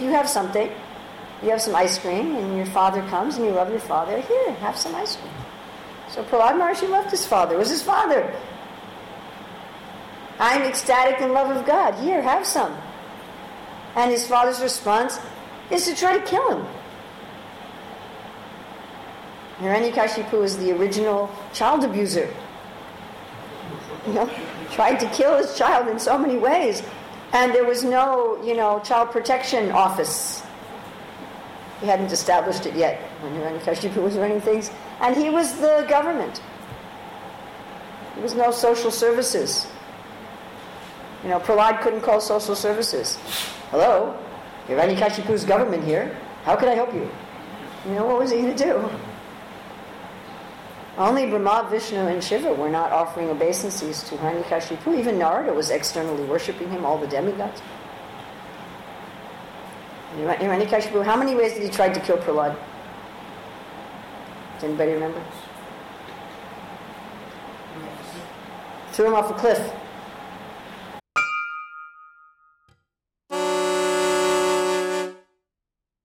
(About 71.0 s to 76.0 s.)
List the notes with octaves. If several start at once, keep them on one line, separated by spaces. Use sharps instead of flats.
D#6 F6 D7
F#3 D4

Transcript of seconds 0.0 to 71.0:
you have something, you have some ice cream and your father comes and you love your father, here, have some ice cream. So Prahlad Maharshi loved his father. It was his father. I'm ecstatic in love of God. Here, have some. And his father's response is to try to kill him. Hiranyakashipu is the original child abuser. You know, tried to kill his child in so many ways. And there was no, you know, child protection office. He hadn't established it yet when Hiranyakashipu was running things. And he was the government. There was no social services. You know, Prahlad couldn't call social services. Hello, Hiranyakashipu's government here. How can I help you? You know, what was he going to do? Only Brahma, Vishnu, and Shiva were not offering obeisances to Hiranyakashipu. Even Narada was externally worshipping him, all the demigods. Hiranyakashipu, how many ways did he try to kill Prahlad? Does anybody remember? Threw him off a cliff.